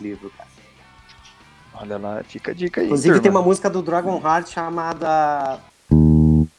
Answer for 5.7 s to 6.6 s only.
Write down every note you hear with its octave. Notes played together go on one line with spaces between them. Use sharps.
D#2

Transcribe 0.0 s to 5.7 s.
livro, cara. Olha lá, fica a dica aí. Inclusive turma. tem uma música do Dragon Heart chamada